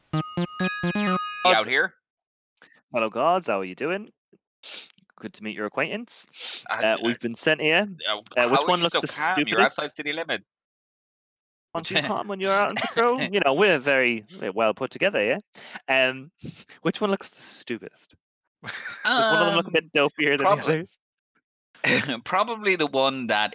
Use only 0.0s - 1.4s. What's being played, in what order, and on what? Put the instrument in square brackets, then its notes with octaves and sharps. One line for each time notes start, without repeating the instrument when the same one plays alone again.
[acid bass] D#3 [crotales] D#6
[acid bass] F3
[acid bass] F#3 [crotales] G#6
[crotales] D#7
[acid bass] F3
G#3
[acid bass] F#3 [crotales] D#6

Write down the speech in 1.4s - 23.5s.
out here." Hello, gods. How are you doing? Good to meet your acquaintance. Uh, we've been sent here. uh, uh, which one looks so the calm? You're stupidest? outside city limit. Aren't you calm when you're out on patrol? You know, we're very uh, well put together, yeah. Um, which one looks the stupidest? Does one of them look a Um, bit dopier than probably. the others? Probably the one that